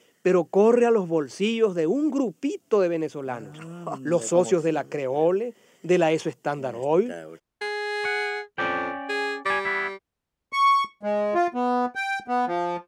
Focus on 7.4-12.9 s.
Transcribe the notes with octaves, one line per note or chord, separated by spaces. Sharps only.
G#4
F#5
F2 C#4 D5 G5
G#4
G3 D5 G#5
B3 E4
C#6
G#3
F4
B3
G5
B3
F3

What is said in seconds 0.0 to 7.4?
pero corre a los bolsillos de un grupito de venezolanos. los socios de la Creole, de la ESO Standard Oil,